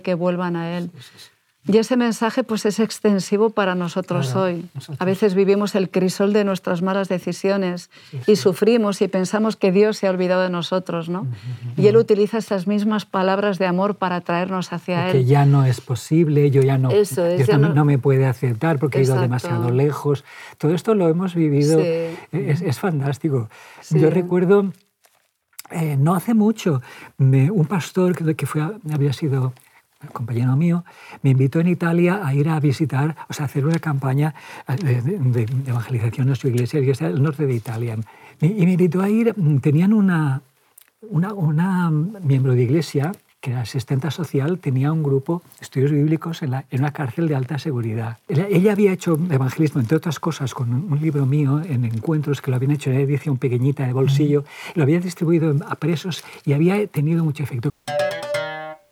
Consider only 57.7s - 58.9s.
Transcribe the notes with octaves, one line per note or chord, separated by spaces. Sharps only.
D3
F#3
E3
D4
D#3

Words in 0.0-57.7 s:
que vuelvan a Él. Y ese mensaje pues es extensivo para nosotros Claro, hoy. nosotros. A veces vivimos el crisol de nuestras malas decisiones y sufrimos y pensamos que Dios se ha olvidado de nosotros, ¿no? Y Él utiliza esas mismas palabras de amor para traernos hacia que Él. ya no es posible, yo ya no, Eso es, Dios ya no, no- me puede aceptar porque he ido Exacto. demasiado lejos. Todo esto lo hemos vivido, Sí. es, es fantástico. Sí. Yo recuerdo, eh, no hace mucho, un pastor que, que fue, había sido compañero mío, me invitó en Italia a ir a visitar, o sea, a hacer una campaña eh, de, de- evangelización en su iglesia, que está en el norte de Italia. Y me invitó a ir, tenían una, una, una miembro de iglesia, que era asistenta social, tenía un grupo de estudios bíblicos en, la- en una cárcel de alta seguridad. Ella, había hecho evangelismo, entre otras cosas, con un, libro mío en encuentros que lo habían hecho en edición pequeñita de bolsillo, lo había distribuido a presos y había tenido mucho efecto.